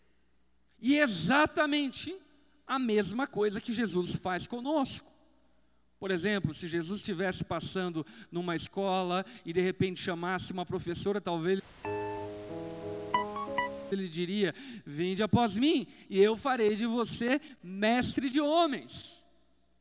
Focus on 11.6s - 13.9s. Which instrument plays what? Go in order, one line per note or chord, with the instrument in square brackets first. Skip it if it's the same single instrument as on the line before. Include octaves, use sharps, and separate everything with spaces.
[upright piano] G#2 [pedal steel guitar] A5
[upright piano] G#2
E3
G#2
[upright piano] G#3 [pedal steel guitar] B5
[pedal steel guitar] C#6
[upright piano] C#4
[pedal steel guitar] B5